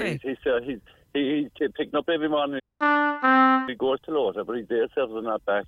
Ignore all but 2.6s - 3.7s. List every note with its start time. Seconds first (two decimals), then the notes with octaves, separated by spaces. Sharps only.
2.82 D4
3.24 C4